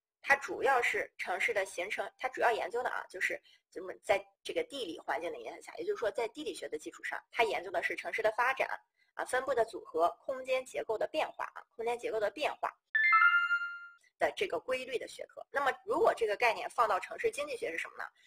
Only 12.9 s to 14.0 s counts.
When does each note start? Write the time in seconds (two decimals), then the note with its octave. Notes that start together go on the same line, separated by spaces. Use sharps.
12.95 A6
13.04 C7
13.13 E6
13.21 F6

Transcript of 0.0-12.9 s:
它主要是城市的形成，它主要研究的啊就是怎么在这个地理环境的影响下，也就是说在地理学的基础上，它研究的是城市的发展。啊，分布的组合、空间结构的变化啊，空间结构的变化